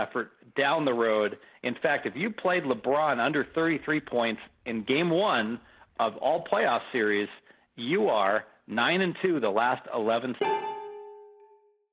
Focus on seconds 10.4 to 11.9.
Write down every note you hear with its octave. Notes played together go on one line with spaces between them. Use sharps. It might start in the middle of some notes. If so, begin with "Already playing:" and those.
G#4 G5 A5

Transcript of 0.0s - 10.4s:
effort down the road. In fact, if you played LeBron under 33 points in game one of all playoff series, you are nine and two the last 11